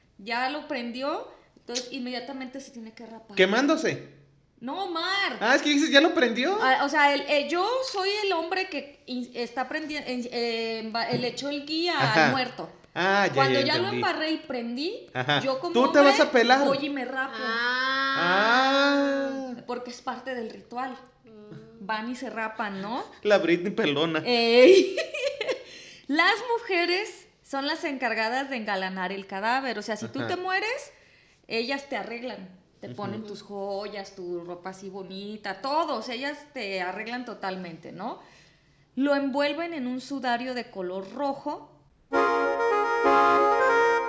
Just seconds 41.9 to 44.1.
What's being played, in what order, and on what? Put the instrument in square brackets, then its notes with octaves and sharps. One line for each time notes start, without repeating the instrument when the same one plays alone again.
[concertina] C#4 F4 G#4 A#4
A#4
A#4
G#4
A#4
C#4 F4 G#4
A#4
C5
A#4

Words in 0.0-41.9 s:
ya lo prendió, entonces inmediatamente se tiene que rapar. Quemándose. No, Omar. Ah, es que dices, ¿ya lo prendió? Ah, o sea, el- eh, yo soy el hombre que in- está prendiendo, le echó el guía Ajá. al muerto. Ah, ya, Cuando ya, ya, lo embarré y prendí, Ajá. yo como Tú te hombre vas a pelar. voy y me rapo. Ah. Ah, Porque es parte del ritual. Mm. Van y se rapan, ¿no? la Britney pelona. Ey. Las mujeres son las encargadas de engalanar el cadáver. O sea, si tú Ajá. te mueres, ellas te arreglan. Te ponen tus joyas, tu ropa así bonita, todo. O sea, ellas te arreglan totalmente, ¿no? Lo envuelven en un sudario de color rojo,